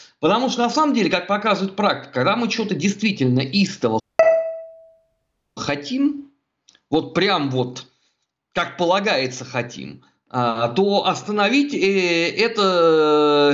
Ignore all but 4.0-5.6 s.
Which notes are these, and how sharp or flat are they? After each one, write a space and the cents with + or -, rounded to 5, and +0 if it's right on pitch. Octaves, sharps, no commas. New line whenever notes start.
E5 -20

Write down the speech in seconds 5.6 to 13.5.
хотим, вот прям вот, как полагается, хотим, а, то остановить э, это